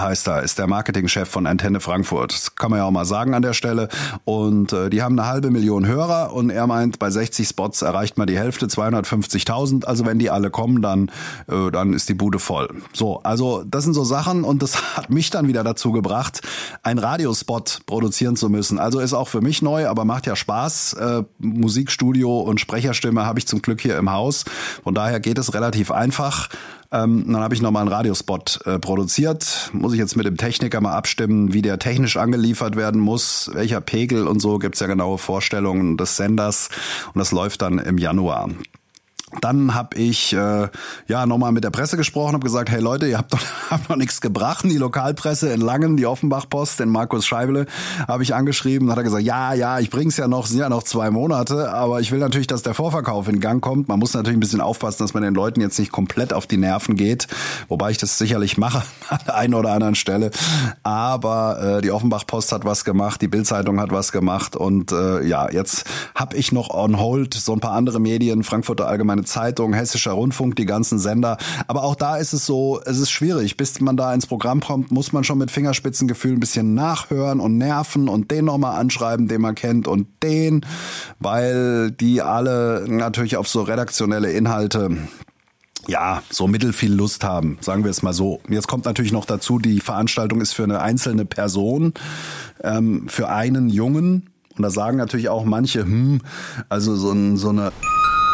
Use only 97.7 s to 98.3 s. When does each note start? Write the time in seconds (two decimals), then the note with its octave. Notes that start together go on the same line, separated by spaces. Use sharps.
97.83 D#6 D#7
98.04 F6